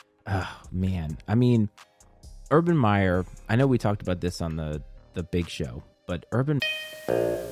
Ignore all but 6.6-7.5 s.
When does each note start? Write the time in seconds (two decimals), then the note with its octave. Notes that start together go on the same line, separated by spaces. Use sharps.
6.62 D#5
7.09 A#1